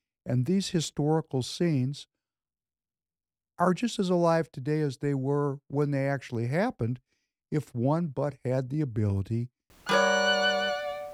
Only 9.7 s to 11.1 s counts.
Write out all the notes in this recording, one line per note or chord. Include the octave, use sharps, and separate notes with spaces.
G3 A#4 C#5 D5 F#5 F#6